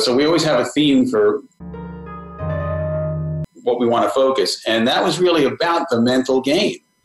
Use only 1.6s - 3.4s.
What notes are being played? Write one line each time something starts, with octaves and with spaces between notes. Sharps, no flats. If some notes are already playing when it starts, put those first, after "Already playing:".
Already playing: D2 F3
A#4
G#4
F2 D#3 F#3 D#5
D5
D#5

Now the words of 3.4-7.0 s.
what we want to focus, and that was really about the mental game